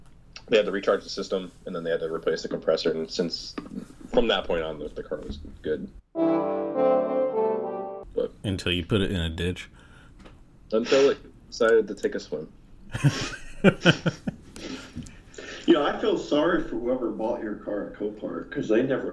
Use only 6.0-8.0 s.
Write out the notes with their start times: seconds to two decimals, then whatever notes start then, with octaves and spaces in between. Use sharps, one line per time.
6.16 G2 D3 E3 G3 E4
6.74 F#2 D3 F#3 A3 C4 C5
7.03 C4 C5
7.32 B2 G3 A3 A4
7.61 G3 G4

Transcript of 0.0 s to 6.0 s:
they had to recharge the system and then they had to replace the compressor. And since from that point on, the, the car was good.